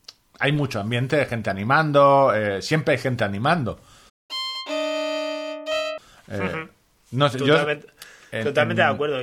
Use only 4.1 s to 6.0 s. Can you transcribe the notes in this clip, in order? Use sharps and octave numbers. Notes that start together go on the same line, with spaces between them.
C6
D4 D#5
D#5 E5